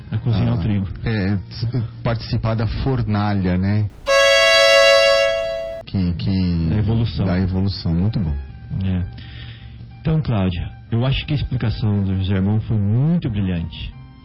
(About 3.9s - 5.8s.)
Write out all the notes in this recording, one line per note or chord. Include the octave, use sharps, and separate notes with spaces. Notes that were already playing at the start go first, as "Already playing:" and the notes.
C#5 E5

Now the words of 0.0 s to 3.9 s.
A cozinhar a- o trigo. É, participar da fornalha, né?